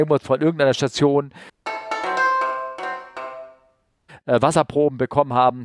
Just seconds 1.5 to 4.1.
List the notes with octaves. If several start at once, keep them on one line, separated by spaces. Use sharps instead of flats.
C3 A4
A4
F#3 C4
C5
C3
F#3 C4
C3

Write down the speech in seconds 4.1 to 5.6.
äh, Wasserproben bekommen haben.